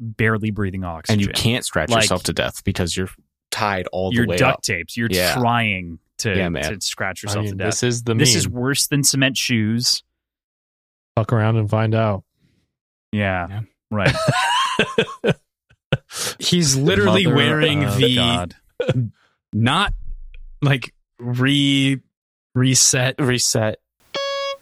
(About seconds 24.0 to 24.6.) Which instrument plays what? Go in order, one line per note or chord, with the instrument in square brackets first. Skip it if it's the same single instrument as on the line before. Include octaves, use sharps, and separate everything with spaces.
[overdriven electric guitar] C#5